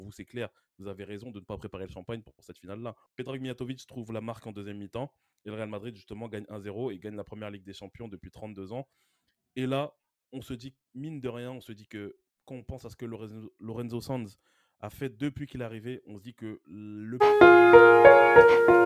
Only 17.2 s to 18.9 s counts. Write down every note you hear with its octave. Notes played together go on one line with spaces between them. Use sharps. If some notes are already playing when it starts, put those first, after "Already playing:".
Already playing: G#4
F4
A#4
C#5
A#4
F4